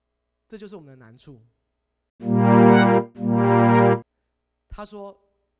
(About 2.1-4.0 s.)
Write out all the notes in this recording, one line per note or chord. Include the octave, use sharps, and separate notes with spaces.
A#2 G3 A#3
F#5
A#2 G3 A#3
A#4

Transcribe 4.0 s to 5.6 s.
他说，